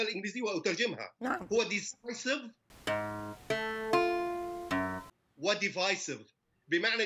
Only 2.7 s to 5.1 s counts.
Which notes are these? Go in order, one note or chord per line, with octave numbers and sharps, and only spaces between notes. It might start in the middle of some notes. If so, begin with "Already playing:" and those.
G#2
A3
F4
F#2